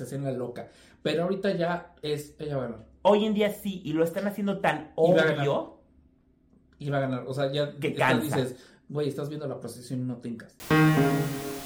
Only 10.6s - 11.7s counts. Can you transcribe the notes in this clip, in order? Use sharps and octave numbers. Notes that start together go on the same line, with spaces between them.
D#3
C#3